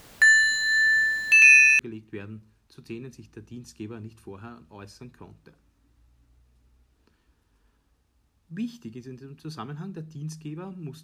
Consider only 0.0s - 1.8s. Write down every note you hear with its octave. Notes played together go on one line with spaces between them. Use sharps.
A6
E7
D#7